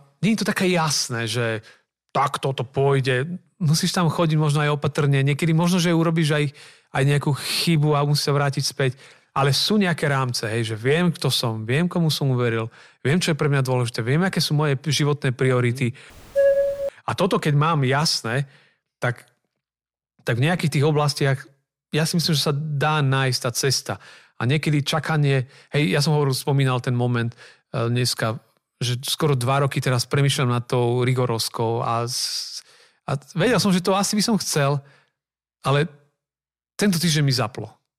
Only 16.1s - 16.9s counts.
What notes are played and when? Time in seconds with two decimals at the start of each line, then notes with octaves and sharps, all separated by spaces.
16.36 C#5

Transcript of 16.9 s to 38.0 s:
A toto, keď mám jasné, tak, tak v nejakých tých oblastiach ja si myslím, že sa dá nájsť tá cesta. A niekedy čakanie, hej, ja som hovoril, spomínal ten moment uh, dneska, že skoro dva roky teraz premyšľam nad tou rigorovskou a, a vedel som, že to asi by som chcel, ale tento týždeň mi zaplo.